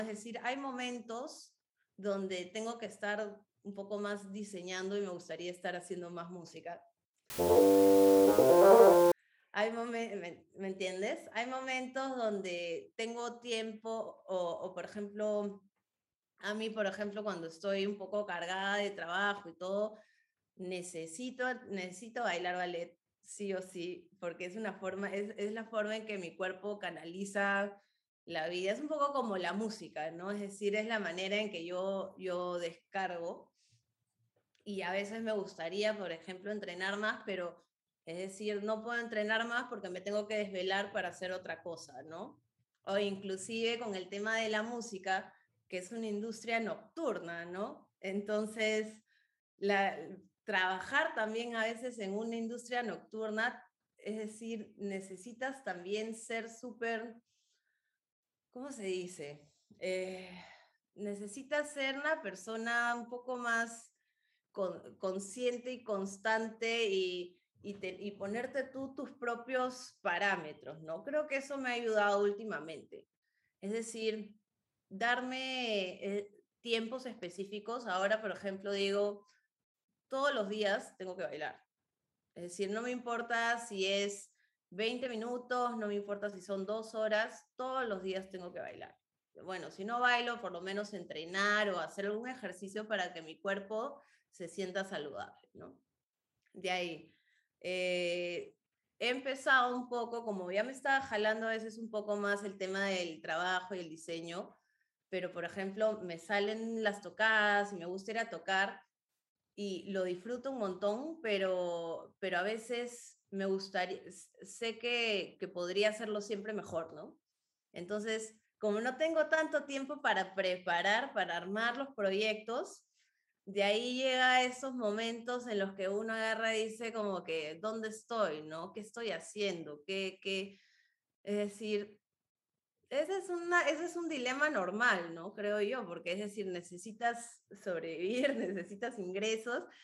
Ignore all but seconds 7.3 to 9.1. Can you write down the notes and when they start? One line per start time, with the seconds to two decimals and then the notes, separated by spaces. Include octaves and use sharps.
7.38 F2
7.49 F2
7.56 G2
8.27 G#2
8.39 C3
8.50 F3
8.62 G3
8.72 A#3
8.79 G3
8.88 F3